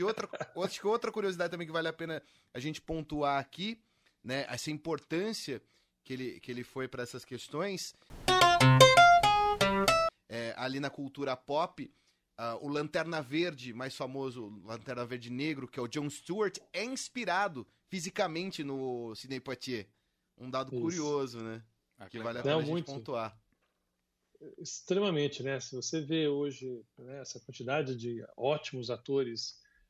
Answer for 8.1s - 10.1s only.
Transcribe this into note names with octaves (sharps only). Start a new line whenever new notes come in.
F#4
F4
C3
C5
F5
G#4
G3
E5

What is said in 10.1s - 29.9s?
é, ali na cultura pop, Uh, o Lanterna Verde, mais famoso, Lanterna Verde Negro, que é o John Stewart, é inspirado fisicamente no Sidney Poitier. Um dado Isso. curioso, né? Ah, que vale a pena Não, a gente muito. pontuar. Extremamente, né? Se você vê hoje né, essa quantidade de ótimos atores,